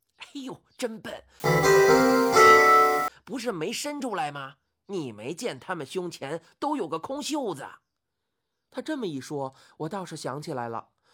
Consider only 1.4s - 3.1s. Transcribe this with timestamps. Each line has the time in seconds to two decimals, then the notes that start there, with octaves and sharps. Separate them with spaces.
1.44 D2 E3
1.63 G4 B4 C5 D#5
1.88 A#3 C4
2.33 D4 F4 F#4 A4 D#5 E5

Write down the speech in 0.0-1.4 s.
：“哎呦，真笨，